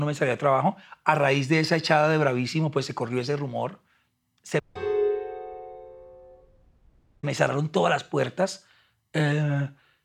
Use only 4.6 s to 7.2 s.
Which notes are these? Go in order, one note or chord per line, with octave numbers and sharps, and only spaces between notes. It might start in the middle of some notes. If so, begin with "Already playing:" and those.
F#4 G#4 A4 C5 F#5